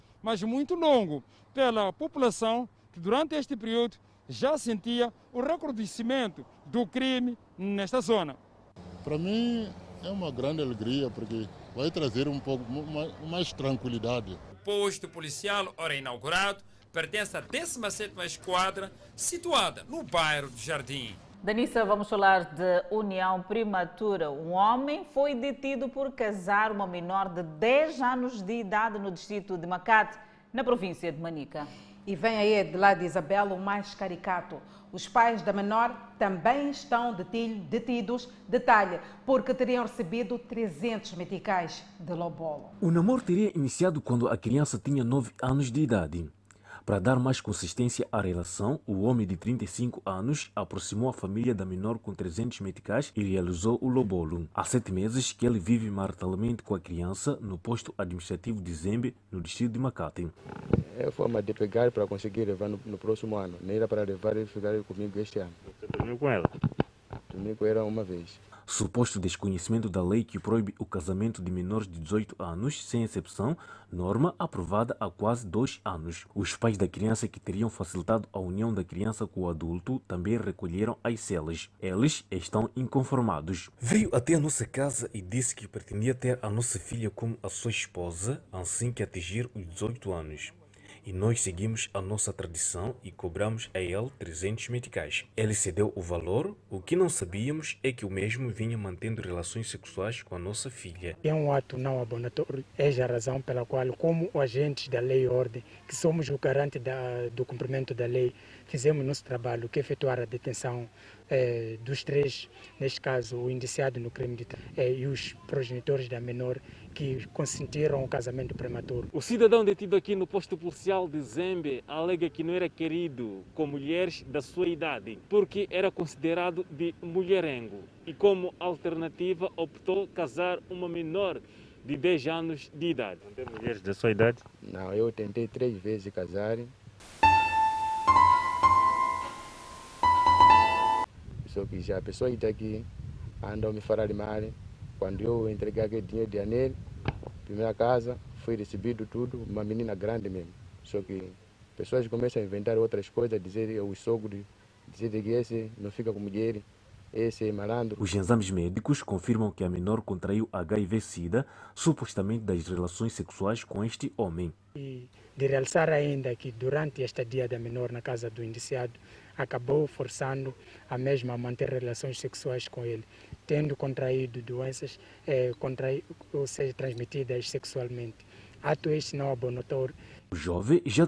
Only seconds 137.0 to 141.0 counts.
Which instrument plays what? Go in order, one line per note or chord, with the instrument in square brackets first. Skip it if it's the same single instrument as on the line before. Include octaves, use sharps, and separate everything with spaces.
[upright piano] A5
C6
B5
C6
B5
B5
B5
A5